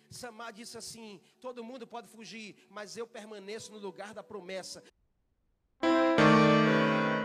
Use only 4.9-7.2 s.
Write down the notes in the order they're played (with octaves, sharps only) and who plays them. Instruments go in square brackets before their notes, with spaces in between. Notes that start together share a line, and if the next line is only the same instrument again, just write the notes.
[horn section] C4 [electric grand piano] E4
[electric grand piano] D#3 A3 [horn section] D5
[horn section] C3 C#4 B4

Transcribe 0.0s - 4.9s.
Samar disse assim: todo mundo pode fugir, mas eu permaneço no lugar da promessa.